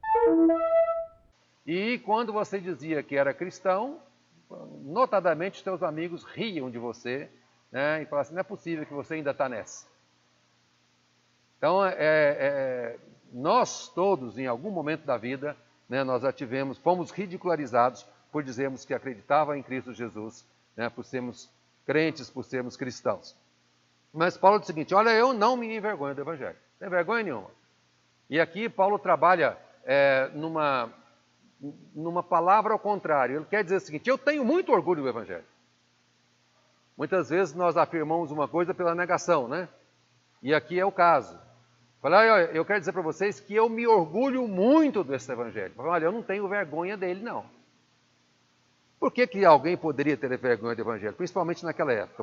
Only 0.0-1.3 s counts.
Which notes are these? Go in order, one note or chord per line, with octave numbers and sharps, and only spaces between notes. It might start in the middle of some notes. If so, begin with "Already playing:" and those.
A5
A#4
E4
E4
E5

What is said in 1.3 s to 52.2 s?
e quando você dizia que era cristão, notadamente seus amigos riam de você né, e falar assim: não é possível que você ainda está nessa. Então, é, é, nós todos, em algum momento da vida, né, nós já tivemos, fomos ridicularizados por dizermos que acreditava em Cristo Jesus, né, por sermos crentes, por sermos cristãos. Mas Paulo diz o seguinte: olha, eu não me envergonho do Evangelho, não tem vergonha nenhuma. E aqui Paulo trabalha é, numa, numa palavra ao contrário. Ele quer dizer o seguinte: eu tenho muito orgulho do Evangelho. Muitas vezes nós afirmamos uma coisa pela negação, né? E aqui é o caso. Falei, eu quero dizer para vocês que eu me orgulho muito desse Evangelho. Falei, olha, eu não tenho vergonha dele, não. Por que, que alguém poderia ter vergonha do Evangelho? Principalmente naquela época.